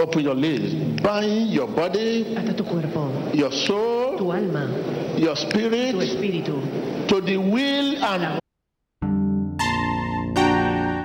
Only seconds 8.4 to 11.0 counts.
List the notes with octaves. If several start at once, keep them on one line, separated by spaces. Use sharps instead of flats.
F2 D3 G3
A#1 A5 A#5 C6
D4 F#4 G5 A#5 G6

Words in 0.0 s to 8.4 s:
Open your lips. Bind your body, cuerpo, your soul, alma, your spirit to the will and